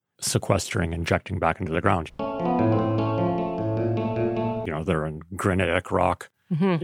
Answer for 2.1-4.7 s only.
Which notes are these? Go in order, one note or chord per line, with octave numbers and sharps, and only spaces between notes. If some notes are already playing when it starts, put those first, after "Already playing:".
A3 C#4
F3
B3
A2
C4
A2
A3 C#4
F3
A3
A2
A#2
A3
A#2
A3